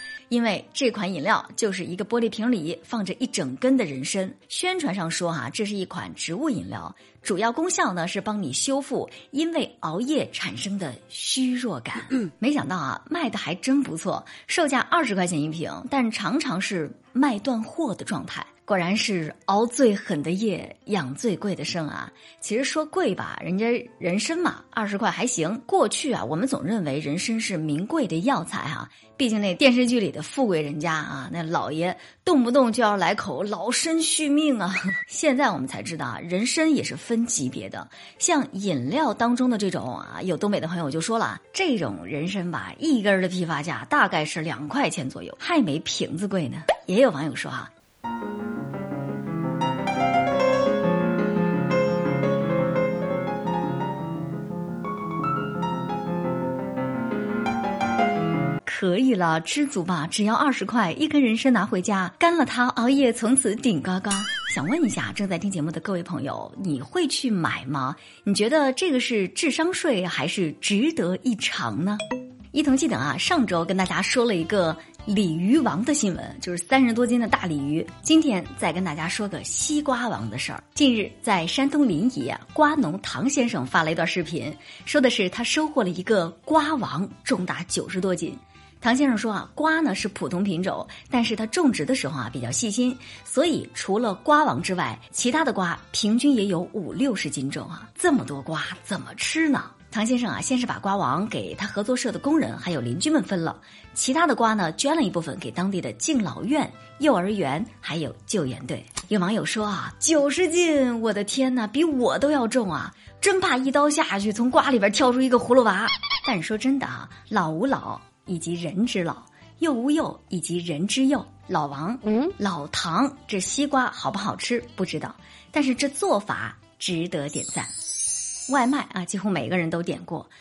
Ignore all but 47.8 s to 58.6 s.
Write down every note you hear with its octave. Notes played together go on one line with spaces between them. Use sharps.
A#2 A#5
G#3
A#2
C#3
G3
C#3
G#3
E3
C3
C3 A#5
G3
G5
C3 F5
C3 F5
C#5
G3
C5
C3
C#5
G#3
F3
A#2
G#3
F3
C#3
G#3 C5
F3
C#3
G#3 C#5
E3
C5
C3
G#3 C5
F3
C#5
C3
G#3 G#5
F3 A#5
G#5
C#3
G3 A#5
E3
C#3
G#3
F3
A#2
G#3 C#6
C#6
E3
C#6
C#3 E6
G#3 F6
F3
A#5
C3
G#3 G#5
F3
C3
C3
G3
C3
A#2
G#3
A#2
A#2 G5
G3 G#5
A#2 G5
G#3 F5
E3
C#3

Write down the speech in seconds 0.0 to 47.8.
因为这款饮料就是一个玻璃瓶里放着一整根的人参，宣传上说哈，这是一款植物饮料，主要功效呢是帮你修复因为熬夜产生的虚弱感。嗯没想到啊，卖的还真不错，售价二十块钱一瓶，但常常是卖断货的状态。果然是熬最狠的夜，养最贵的生啊！其实说贵吧，人家人参嘛，二十块还行。过去啊，我们总认为人参是名贵的药材哈，毕竟那电视剧里的富贵人家啊，那老爷动不动就要来口老参续命啊。现在我们才知道啊，人参也是分级别的，像饮料当中的这种啊，有东北的朋友就说了，这种人参吧，一根的批发价大概是两块钱左右，还没瓶子贵呢。也有网友说啊。